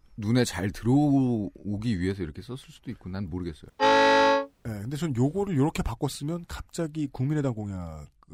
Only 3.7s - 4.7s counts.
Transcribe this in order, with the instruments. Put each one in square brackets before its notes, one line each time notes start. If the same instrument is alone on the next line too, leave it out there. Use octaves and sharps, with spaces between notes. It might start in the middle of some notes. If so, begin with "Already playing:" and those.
[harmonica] C#4 A4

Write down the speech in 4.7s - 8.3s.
예, 근데 전 요거를 요렇게 바꿨으면 갑자기 국민의당 공약으로